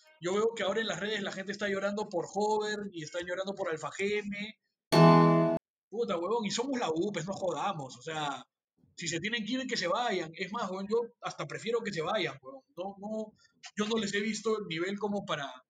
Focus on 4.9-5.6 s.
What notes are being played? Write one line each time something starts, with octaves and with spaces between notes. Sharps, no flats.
E3 G#3 B3 A5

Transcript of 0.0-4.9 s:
yo veo que ahora en las redes la gente está llorando por Hover y está llorando por Alfa Geme.